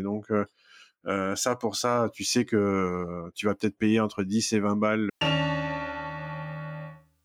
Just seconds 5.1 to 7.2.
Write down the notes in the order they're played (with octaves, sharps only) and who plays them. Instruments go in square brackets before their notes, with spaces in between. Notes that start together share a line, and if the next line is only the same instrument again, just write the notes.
[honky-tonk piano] D#2 C#4 D4 A5 E7 F7